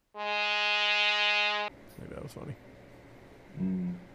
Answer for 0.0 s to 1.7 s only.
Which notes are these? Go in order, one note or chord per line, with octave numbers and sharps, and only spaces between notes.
G#3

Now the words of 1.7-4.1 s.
Maybe that was funny. Mm.